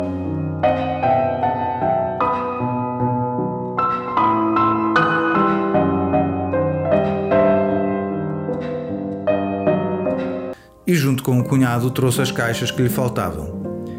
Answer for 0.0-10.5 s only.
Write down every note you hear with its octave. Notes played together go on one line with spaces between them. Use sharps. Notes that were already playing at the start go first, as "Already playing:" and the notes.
Already playing: F#2 C4 D#5
D#3
C4 D#5 F#5
B2 E5 G5
B2 F#5 A5
F#3 E5 G5
B3 B5 D#6
B2
B2
F#3
B3 C6 E6
C6
A2 B5 D#6
A2 C6 E6
E3 D#6 F#6
G3 C6 E6
F#2 D#5 F#5
F#2 D#5 F#5
D#3 C5
E5
G3 D#5
G2 C5 E5
G2
D#3
B3
G2
G2 D#5
F#3 D#5
C4 D#5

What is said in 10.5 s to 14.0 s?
e, junto com o cunhado, trouxe as caixas que lhe faltavam.